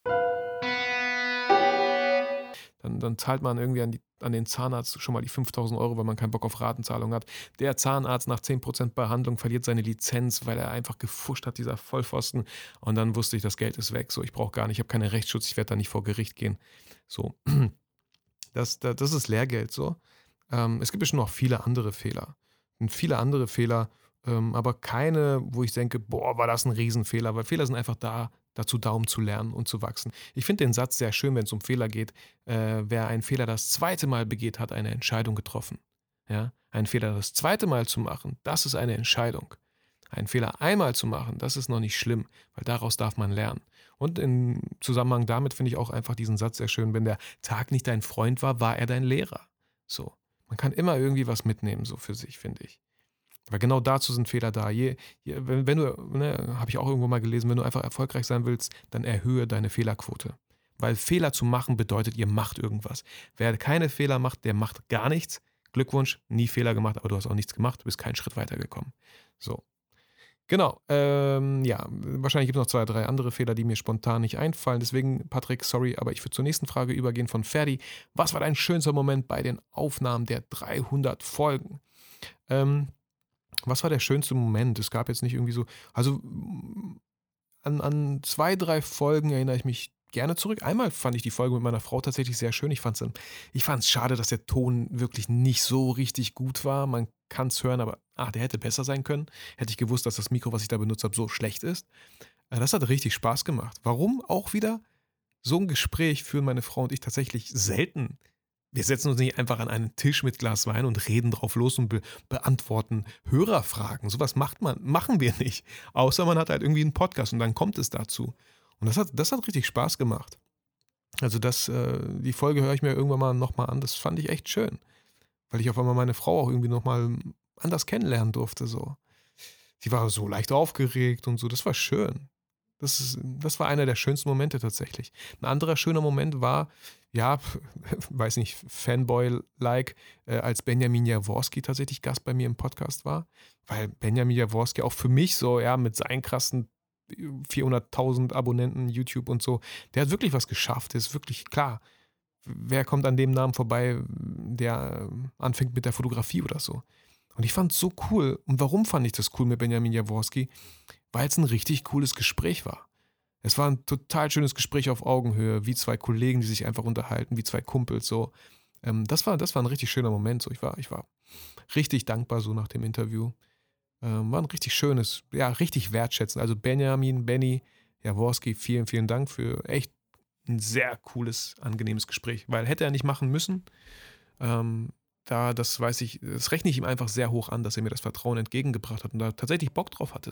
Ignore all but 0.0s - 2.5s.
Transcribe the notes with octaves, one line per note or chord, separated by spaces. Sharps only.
B4 F5
B3
G4 C#5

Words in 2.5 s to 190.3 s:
dann, dann zahlt man irgendwie an, die, an den Zahnarzt schon mal die 5000 Euro, weil man keinen Bock auf Ratenzahlung hat. Der Zahnarzt nach 10% Behandlung verliert seine Lizenz, weil er einfach gefuscht hat, dieser Vollpfosten. Und dann wusste ich, das Geld ist weg. So, ich brauche gar nicht, ich habe keinen Rechtsschutz, ich werde da nicht vor Gericht gehen. So. Das, das, das ist Lehrgeld so. Ähm, es gibt bestimmt noch viele andere Fehler. Und viele andere Fehler, ähm, aber keine, wo ich denke, boah, war das ein Riesenfehler, weil Fehler sind einfach da, dazu da, um zu lernen und zu wachsen. Ich finde den Satz sehr schön, wenn es um Fehler geht. Äh, wer einen Fehler das zweite Mal begeht, hat eine Entscheidung getroffen. Ja? Einen Fehler das zweite Mal zu machen, das ist eine Entscheidung. Einen Fehler einmal zu machen, das ist noch nicht schlimm, weil daraus darf man lernen. Und im Zusammenhang damit finde ich auch einfach diesen Satz sehr schön, wenn der Tag nicht dein Freund war, war er dein Lehrer. So. Man kann immer irgendwie was mitnehmen, so für sich, finde ich. Weil genau dazu sind Fehler da. Je, je, wenn, wenn, du, ne, habe ich auch irgendwo mal gelesen, wenn du einfach erfolgreich sein willst, dann erhöhe deine Fehlerquote. Weil Fehler zu machen bedeutet, ihr macht irgendwas. Wer keine Fehler macht, der macht gar nichts. Glückwunsch, nie Fehler gemacht, aber du hast auch nichts gemacht, du bist keinen Schritt weitergekommen. So. Genau, ähm, ja, wahrscheinlich gibt es noch zwei, drei andere Fehler, die mir spontan nicht einfallen. Deswegen, Patrick, sorry, aber ich würde zur nächsten Frage übergehen von Ferdi. Was war dein schönster Moment bei den Aufnahmen der 300 Folgen? Ähm, was war der schönste Moment? Es gab jetzt nicht irgendwie so, also an, an zwei, drei Folgen erinnere ich mich gerne zurück. Einmal fand ich die Folge mit meiner Frau tatsächlich sehr schön. Ich fand es ich fand's schade, dass der Ton wirklich nicht so richtig gut war. Man kann es hören, aber ach, der hätte besser sein können. Hätte ich gewusst, dass das Mikro, was ich da benutzt habe, so schlecht ist. Äh, das hat richtig Spaß gemacht. Warum auch wieder? So ein Gespräch führen meine Frau und ich tatsächlich selten. Wir setzen uns nicht einfach an einen Tisch mit Glas Wein und reden drauf los und be beantworten Hörerfragen. Sowas macht man, machen wir nicht. Außer man hat halt irgendwie einen Podcast und dann kommt es dazu. Und das hat, das hat richtig Spaß gemacht. Also das, äh, die Folge höre ich mir irgendwann mal nochmal an. Das fand ich echt schön. Weil ich auf einmal meine Frau auch irgendwie nochmal anders kennenlernen durfte. So. Sie war so leicht aufgeregt und so. Das war schön. Das, ist, das war einer der schönsten Momente tatsächlich. Ein anderer schöner Moment war, ja, weiß nicht, Fanboy-like, äh, als Benjamin Jaworski tatsächlich Gast bei mir im Podcast war. Weil Benjamin Jaworski auch für mich so, ja, mit seinen krassen 400.000 Abonnenten, YouTube und so. Der hat wirklich was geschafft. Der ist wirklich klar. Wer kommt an dem Namen vorbei, der anfängt mit der Fotografie oder so? Und ich fand es so cool. Und warum fand ich das cool mit Benjamin Jaworski? Weil es ein richtig cooles Gespräch war. Es war ein total schönes Gespräch auf Augenhöhe, wie zwei Kollegen, die sich einfach unterhalten, wie zwei Kumpels so. Ähm, das, war, das war ein richtig schöner Moment. So. Ich, war, ich war richtig dankbar so nach dem Interview. Ähm, war ein richtig schönes, ja, richtig wertschätzen. Also Benjamin, Benny, Jaworski, vielen, vielen Dank für echt ein sehr cooles, angenehmes Gespräch. Weil hätte er nicht machen müssen. Ähm, da, das weiß ich, das rechne ich ihm einfach sehr hoch an, dass er mir das Vertrauen entgegengebracht hat und da tatsächlich Bock drauf hatte.